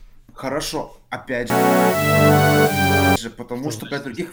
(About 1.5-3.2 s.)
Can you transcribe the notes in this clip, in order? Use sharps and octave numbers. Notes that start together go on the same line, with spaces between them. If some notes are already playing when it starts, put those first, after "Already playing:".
Already playing: B2 F#3 A3 C#4 F#4
G2 D3 A3 E5
F#5
F#2 C#3 G3 G5